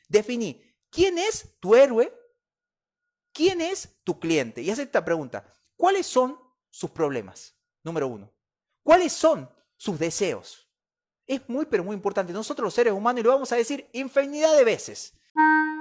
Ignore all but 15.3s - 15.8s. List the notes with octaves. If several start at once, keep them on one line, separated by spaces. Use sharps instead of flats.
D#4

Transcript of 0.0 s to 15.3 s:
Definí quién es tu héroe, quién es tu cliente. Y haz esta pregunta. ¿Cuáles son sus problemas? Número uno. ¿Cuáles son sus deseos? Es muy, pero muy importante. Nosotros los seres humanos, y lo vamos a decir infinidad de veces,